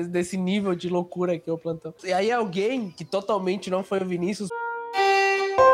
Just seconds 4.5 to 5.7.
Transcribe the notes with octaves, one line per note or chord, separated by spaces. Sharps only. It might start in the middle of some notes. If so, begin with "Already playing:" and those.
Already playing: A#4
G4
C5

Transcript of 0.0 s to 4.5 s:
desse nível de loucura que é o plantão. E aí alguém que totalmente não foi o Vinícius